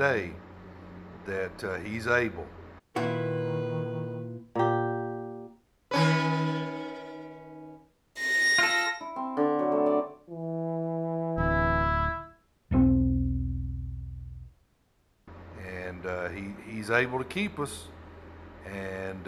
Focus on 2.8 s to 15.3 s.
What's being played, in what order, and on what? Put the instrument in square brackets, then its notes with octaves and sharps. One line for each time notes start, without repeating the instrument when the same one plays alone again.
[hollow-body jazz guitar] A#2 E4 F#4 [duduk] D#3 [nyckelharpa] B4
[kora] A#2 G4
[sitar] D#3 C#4 B4
[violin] A#6
[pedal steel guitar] F4 A4
[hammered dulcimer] E4
C4
D3
F#3
A3
D5
[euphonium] E3
[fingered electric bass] D1 [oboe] E4
[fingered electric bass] E1 B1 A2 C4